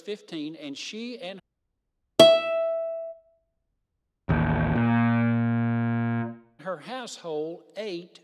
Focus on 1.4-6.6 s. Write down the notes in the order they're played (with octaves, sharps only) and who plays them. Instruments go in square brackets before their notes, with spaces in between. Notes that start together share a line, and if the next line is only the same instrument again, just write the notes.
[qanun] E5
[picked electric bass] A1 D#2
A#2